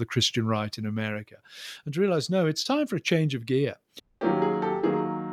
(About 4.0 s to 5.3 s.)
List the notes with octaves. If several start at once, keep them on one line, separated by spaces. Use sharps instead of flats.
D#3 F#3 A#3 C#4 G4
G#4
G4 A4
D#3 F#3 A#3 G#4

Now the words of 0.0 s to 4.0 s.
the Christian right in America and to realize no, it's time for a change of gear.